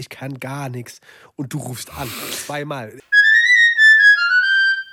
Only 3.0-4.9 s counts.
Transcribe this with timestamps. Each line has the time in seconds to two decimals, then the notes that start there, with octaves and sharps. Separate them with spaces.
3.12 G#6
3.23 A6
3.34 A#6
3.45 B6
3.55 A#6
3.77 A6
3.98 G#6
4.17 F6
4.29 F#6
4.42 G6